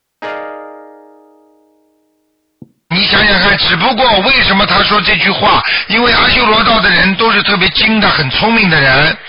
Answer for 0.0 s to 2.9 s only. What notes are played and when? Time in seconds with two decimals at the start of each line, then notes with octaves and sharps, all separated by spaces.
0.22 D#4 G#4 A#4 D5 D#5 F5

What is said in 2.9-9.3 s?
你想想看，只不过为什么他说这句话？因为阿修罗道的人都是特别精的、很聪明的人。